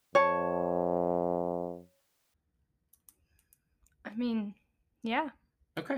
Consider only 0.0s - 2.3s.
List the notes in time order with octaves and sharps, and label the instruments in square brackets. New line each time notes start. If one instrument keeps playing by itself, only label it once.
[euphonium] F2 [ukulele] C#5 A5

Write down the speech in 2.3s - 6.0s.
I mean, yeah, Okay.